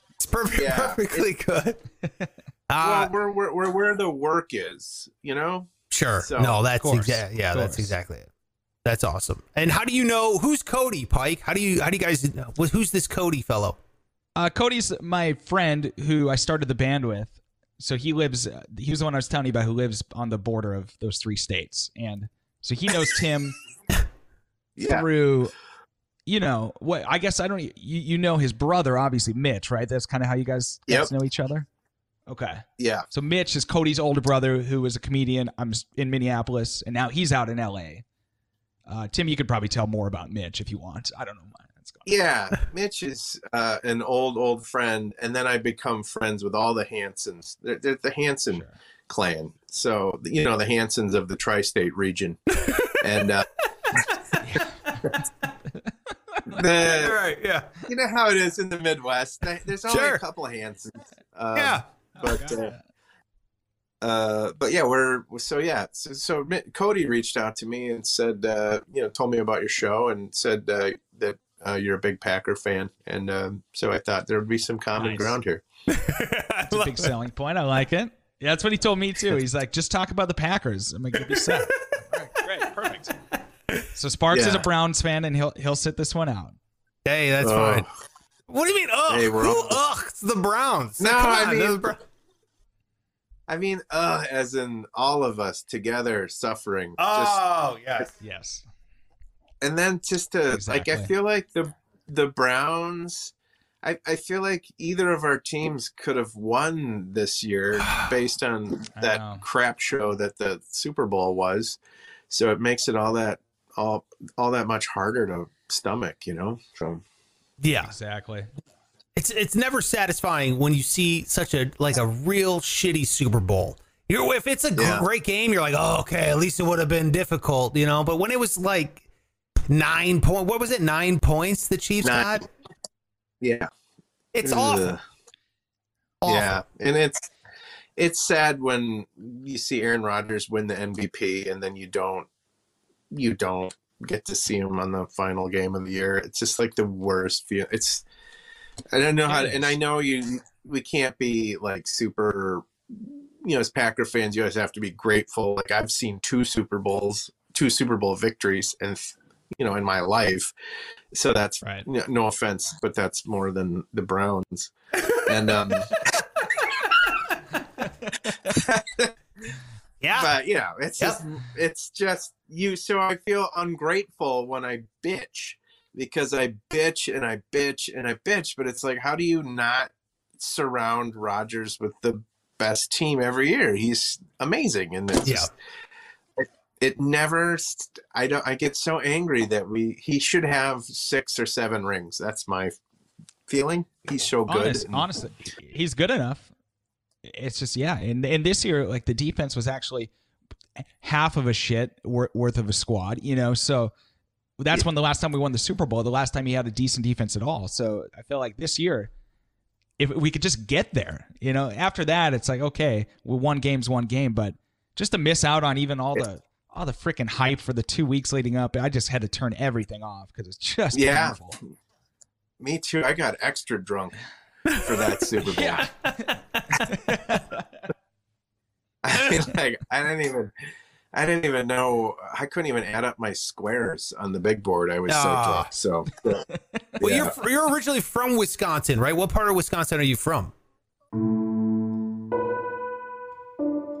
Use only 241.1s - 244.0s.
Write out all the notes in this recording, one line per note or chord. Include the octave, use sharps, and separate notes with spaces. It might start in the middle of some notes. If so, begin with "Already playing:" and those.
A2
B4
D4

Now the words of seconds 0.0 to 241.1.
It's perfect, Yeah, perfectly good. well Uh, we're, we're, we're where the work is you know sure. so- no, that's exactly. Yeah, that's exactly it. That's awesome. And how do you know who's Cody Pike? How do you how do you guys know? Who's this Cody fellow? Uh, Cody's my friend who I started the band with. So he lives. Uh, he was the one I was telling you about who lives on the border of those three states, and so he knows Tim yeah through. You know what? I guess I don't. You you know his brother, obviously Mitch, right? That's kind of how you guys, guys know each other. Okay, yeah so Mitch is Cody's older brother, who is a comedian. I'm in Minneapolis, and now he's out in L.A. Uh, Tim, you could probably tell more about Mitch if you want. I don't know. Mine. That's gone. Yeah, Mitch is uh, an old old friend, and then I become friends with all the Hansons. They're, they're the Hanson Sure. clan, so you know the Hansons of the tri-state region, and uh, the right. Yeah. you know how it is in the Midwest. There's only Sure. a couple of Hansons. Um, Yeah. but uh, uh, but yeah, we're so yeah. So, so Cody reached out to me and said, uh, you know, told me about your show and said uh, uh, you're a big Packer fan, and um, so I thought there would be some common Nice. ground here. That's a big selling point. I like it. Yeah, that's what he told me too. He's like, just talk about the Packers. I'm like, you'll be set. All right, great, perfect. So Sparks is a Browns fan, and he'll he'll sit this one out. Hey, that's Oh. fine. What do you mean? Ugh. Hey, Who? all- Ugh. It's the Browns. No, Come I on, mean- they're the Bro- I mean, uh, as in all of us together suffering. Just, Oh yes. Yes. And then just to like, I feel like the the Browns. I, I feel like either of our teams could have won this year based on that crap show that the Super Bowl was. So it makes it all that all all that much harder to stomach, you know. So Yeah. Exactly. It's it's never satisfying when you see such a like a real shitty Super Bowl. You're, if it's a Yeah. great game, you're like, oh, okay, at least it would have been difficult, you know. But when it was like nine point, what was it? Nine points the Chiefs Nine. got. yeah, It's Ugh. awful. Uh, awful. Yeah, and it's it's sad when you see Aaron Rodgers win the MVP and then you don't you don't get to see him on the final game of the year. It's just like the worst feel. It's I don't know how, It and I know you we can't be like super. You know, as Packer fans, you always have to be grateful. Like I've seen two Super Bowls, two Super Bowl victories, and you know, in my life. So that's Right. no, no offense, but that's more than the Browns. And um, Yeah. but you know, it's Yep. just it's just you. So I feel ungrateful when I bitch because I bitch and I bitch and I bitch. But it's like, how do you not surround Rodgers with the best team every year? He's amazing, and Yeah. just, it, never. st- I don't. I get so angry that we he should have six or seven rings. That's my feeling. He's so good. Honest, honestly, he's good enough. It's just yeah, and and this year like the defense was actually half of a shit wor- worth of a squad, you know. So that's when the last time we won the Super Bowl, the last time he had a decent defense at all. So I feel like this year, if we could just get there, you know, after that it's like okay, well, one game's one game, but just to miss out on even all the all the freaking hype for the two weeks leading up, I just had to turn everything off because it's just Yeah. painful. Me too. I got extra drunk for that Super Bowl. Yeah. I mean, like, I didn't even, I didn't even know. I couldn't even add up my squares on the big board. I was so Ah. drunk. So, Well, you're you're originally from Wisconsin, right? What part of Wisconsin are you from?